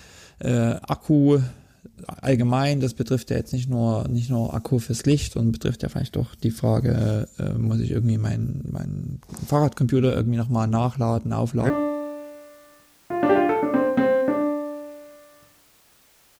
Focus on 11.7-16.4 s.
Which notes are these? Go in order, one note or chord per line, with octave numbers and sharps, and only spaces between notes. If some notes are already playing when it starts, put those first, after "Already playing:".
Already playing: D4
F4
D4
G4
F4
A4
D4
C4
C4
D4